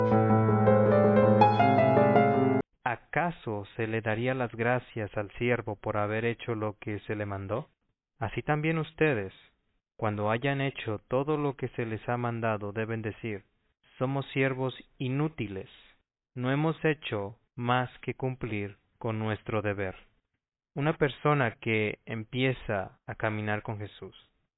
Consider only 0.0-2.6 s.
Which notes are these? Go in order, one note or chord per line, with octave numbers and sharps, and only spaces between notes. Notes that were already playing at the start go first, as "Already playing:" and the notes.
Already playing: A2 B4
A2
A2
G#3
G#3 C5
G#3
D5
G#3
C5
A2
G#3 G#5
C3 F5
C3 E5
G#3 D5
G#3 F5
C3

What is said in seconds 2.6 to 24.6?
¿Acaso se le daría las gracias al siervo por haber hecho lo que se le mandó? Así también ustedes, cuando hayan hecho todo lo que se les ha mandado, deben decir, somos siervos inútiles, no hemos hecho más que cumplir con nuestro deber. Una persona que empieza a caminar con Jesús,